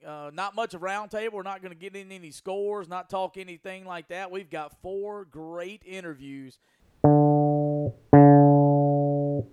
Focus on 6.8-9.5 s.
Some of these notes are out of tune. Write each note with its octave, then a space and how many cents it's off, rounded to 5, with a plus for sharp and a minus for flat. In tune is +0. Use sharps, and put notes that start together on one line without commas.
D3 +5
D3 -40